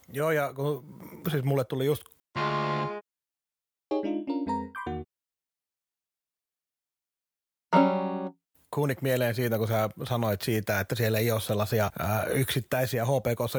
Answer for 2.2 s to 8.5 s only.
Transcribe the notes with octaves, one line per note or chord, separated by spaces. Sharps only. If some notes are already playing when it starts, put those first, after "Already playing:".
D2 G#3 F4
D#4 G4 G#4 C#5
G#3 D4 D#4 F4
C#4 D4 F4 A#4
F2 G#3 C4 A#4 B4 A#5
B5 C6 D6 G6
E2 D#3 A#3 F#4
F#3 G3 B3 C#4